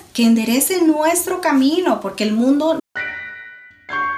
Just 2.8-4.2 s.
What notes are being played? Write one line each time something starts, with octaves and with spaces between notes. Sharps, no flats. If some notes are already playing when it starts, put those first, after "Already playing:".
F#6 A#6 B6 D7
C#6 G6 G#6 C7